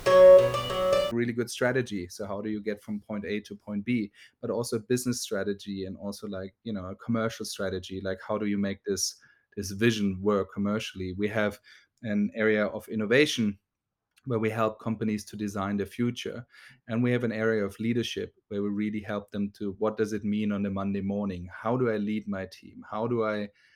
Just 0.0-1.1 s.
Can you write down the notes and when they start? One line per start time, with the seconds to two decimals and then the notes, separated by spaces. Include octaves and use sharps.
0.06 F#3 C#5
0.38 B2
0.54 D5
0.70 F#3
0.93 D5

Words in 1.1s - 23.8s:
really good strategy. So, how do you get from point A to point B? But also business strategy and also like you know a commercial strategy. Like how do you make this this vision work commercially? We have an area of innovation where we help companies to design the future and we have an area of leadership where we really help them to what does it mean on a monday morning how do i lead my team how do i